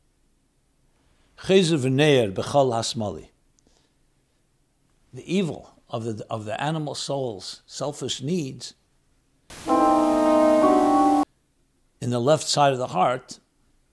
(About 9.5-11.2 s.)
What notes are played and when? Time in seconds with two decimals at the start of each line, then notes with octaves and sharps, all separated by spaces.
9.68 E3 A3 B3 C4 D#4 E4
10.61 D4 F#4 G4